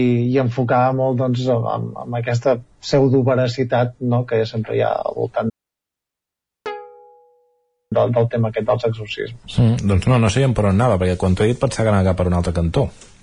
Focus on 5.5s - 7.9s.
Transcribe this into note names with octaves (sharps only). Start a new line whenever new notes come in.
G#4 B4 G#5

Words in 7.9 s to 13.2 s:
del, del tema aquest dels exorcismes. Mm, doncs no, no sabíem per on anava, perquè quan t'ho he dit pensava que anava cap per un altre cantó.